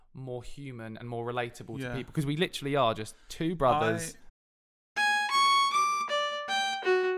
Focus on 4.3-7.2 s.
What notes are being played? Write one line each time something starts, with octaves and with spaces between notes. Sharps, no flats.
G#5
C#6
D6
D5
G5
F#4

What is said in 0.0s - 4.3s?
more human and more relatable to people because we literally are just two brothers I-